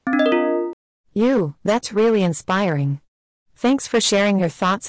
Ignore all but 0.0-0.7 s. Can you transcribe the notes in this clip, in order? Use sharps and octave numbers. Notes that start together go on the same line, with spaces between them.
C4
D4
D#5
A#4
F4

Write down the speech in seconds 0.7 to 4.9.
You, that's really inspiring. Thanks for sharing your thoughts